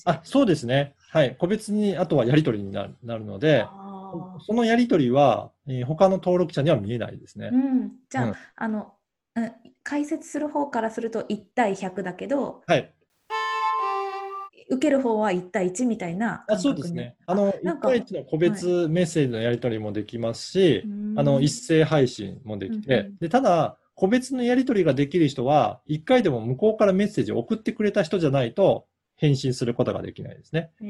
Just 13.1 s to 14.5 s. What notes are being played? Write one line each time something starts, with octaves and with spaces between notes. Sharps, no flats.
A4 C6
G4
D6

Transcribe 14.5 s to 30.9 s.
受ける方は1対1みたいなあそうですね。あの、1なんか対1の個別メッセージのやり取りもできますし、うんあの、一斉配信もできて、で、ただ、個別のやり取りができる人は、一回でも向こうからメッセージを送ってくれた人じゃないと、返信することができないですね。